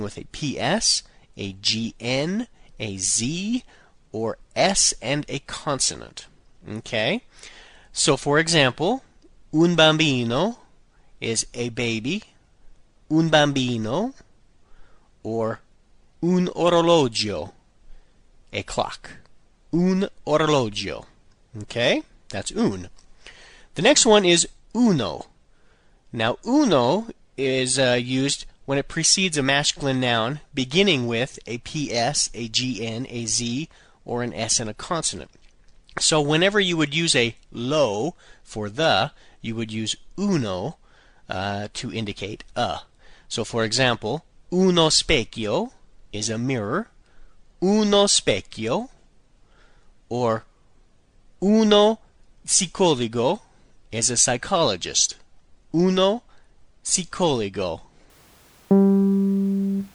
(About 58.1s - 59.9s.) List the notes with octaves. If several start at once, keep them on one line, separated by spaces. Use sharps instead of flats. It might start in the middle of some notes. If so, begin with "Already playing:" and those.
G3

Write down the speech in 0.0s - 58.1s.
with a ps, a gn, a z, or s and a consonant. Okay? So, for example, un bambino is a baby, un bambino, or un orologio, a clock. Un orologio. Okay? That's un. The next one is uno. Now, uno is uh, used when it precedes a masculine noun beginning with a ps, a gn, a z, or an s and a consonant. So whenever you would use a lo for the, you would use uno uh, to indicate a. So, for example, uno specchio is a mirror, uno specchio, or uno psicologo is a psychologist. Uno psicologo.